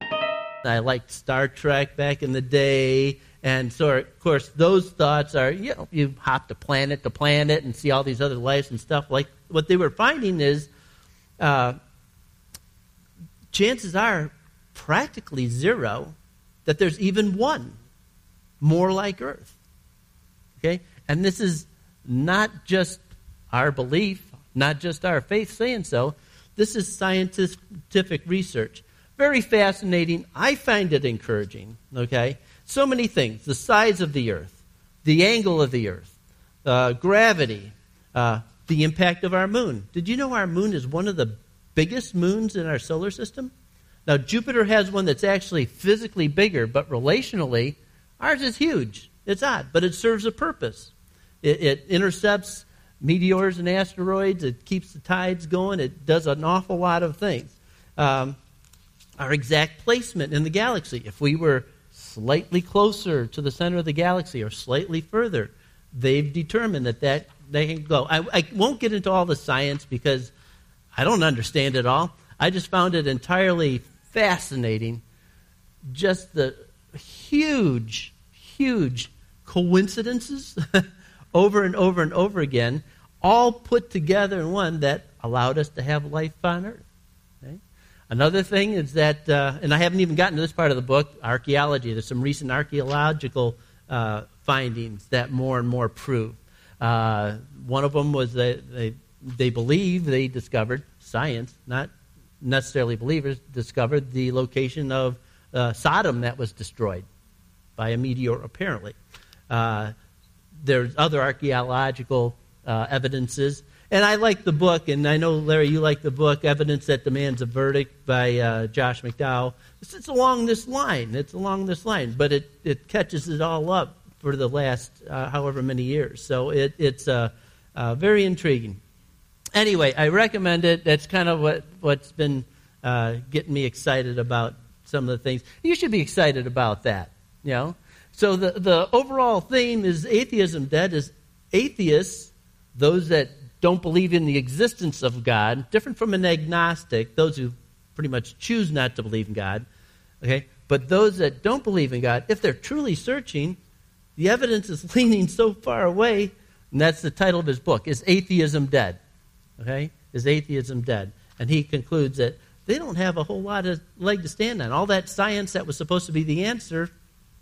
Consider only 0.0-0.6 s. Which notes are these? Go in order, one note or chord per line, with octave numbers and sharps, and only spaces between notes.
A#5
D#5
E5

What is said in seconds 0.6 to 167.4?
I liked Star Trek back in the day. And so, of course, those thoughts are, you know, you hop to planet to planet and see all these other lives and stuff. Like, what they were finding is uh, chances are practically zero that there's even one more like Earth. Okay? And this is not just our belief, not just our faith saying so. This is scientific research. Very fascinating. I find it encouraging. Okay? So many things the size of the earth, the angle of the earth, uh, gravity, uh, the impact of our moon. Did you know our moon is one of the biggest moons in our solar system? Now, Jupiter has one that's actually physically bigger, but relationally, ours is huge. It's odd, but it serves a purpose. It, it intercepts meteors and asteroids, it keeps the tides going, it does an awful lot of things. Um, our exact placement in the galaxy. If we were slightly closer to the center of the galaxy or slightly further, they've determined that, that they can go. I, I won't get into all the science because I don't understand it all. I just found it entirely fascinating. Just the huge, huge coincidences over and over and over again, all put together in one that allowed us to have life on Earth. Another thing is that, uh, and I haven't even gotten to this part of the book, archaeology. There's some recent archaeological uh, findings that more and more prove. Uh, one of them was that they, they believe they discovered, science, not necessarily believers, discovered the location of uh, Sodom that was destroyed by a meteor, apparently. Uh, there's other archaeological uh, evidences and I like the book, and I know, Larry, you like the book, Evidence That Demands a Verdict by uh, Josh McDowell. It's, it's, along this line. It's along this line, but it, it catches it all up for the last uh, however many years. So it, it's uh, very intriguing. Anyway, I recommend it. That's kind of what, what's been uh, getting me excited about some of the things. You should be excited about that, you know? So the, the overall theme is atheism dead is atheists, those that don't believe in the existence of God, different from an agnostic, those who pretty much choose not to believe in God. Okay? But those that don't believe in God, if they're truly searching, the evidence is leaning so far away, and that's the title of his book, Is Atheism Dead? Okay? Is Atheism Dead? And he concludes that they don't have a whole lot of leg to stand on. All that science that was supposed to be the answer